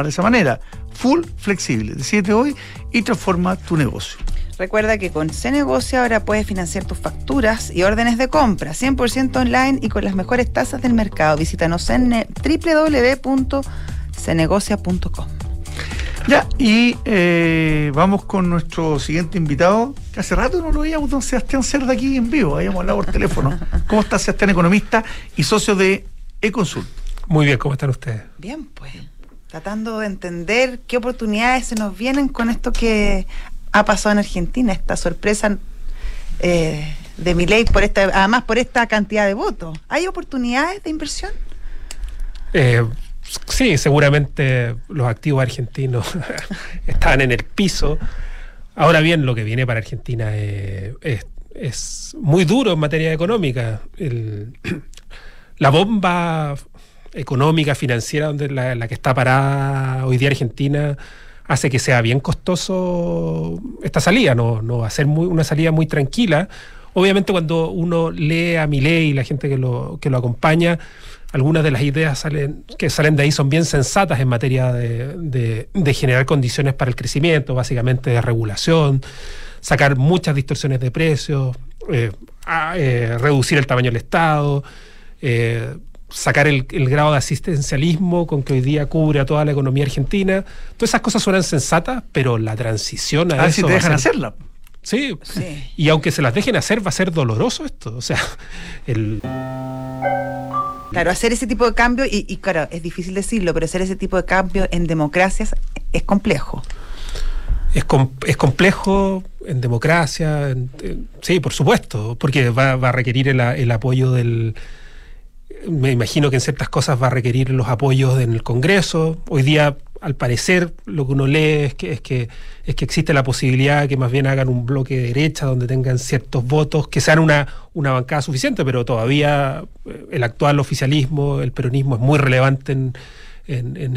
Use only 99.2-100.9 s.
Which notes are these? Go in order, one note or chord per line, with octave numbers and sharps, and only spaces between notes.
C3
C#5 F#5 G5
C6 D6